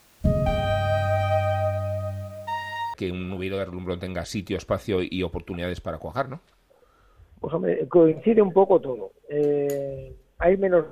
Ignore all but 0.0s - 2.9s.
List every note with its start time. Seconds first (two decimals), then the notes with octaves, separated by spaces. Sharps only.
0.24 C#3 B3 D#5
0.47 G2 G5
2.48 A#5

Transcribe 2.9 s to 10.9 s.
que un noviero de relumbrón tenga sitio, espacio y oportunidades para cuajar, ¿no? Pues hombre, coincide un poco todo. Eh, hay menos